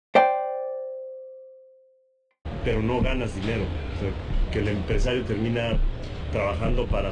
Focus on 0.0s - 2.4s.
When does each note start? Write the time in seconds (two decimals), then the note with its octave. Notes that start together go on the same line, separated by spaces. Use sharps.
0.15 C5 D5 G5